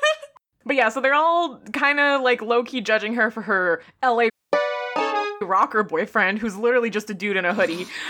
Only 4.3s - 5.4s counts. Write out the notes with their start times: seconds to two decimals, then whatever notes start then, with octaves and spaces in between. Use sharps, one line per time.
4.53 B4 D5 F#5
4.96 C#4 D#4 A4 C#5 A5
5.12 G#4 G#5 D#6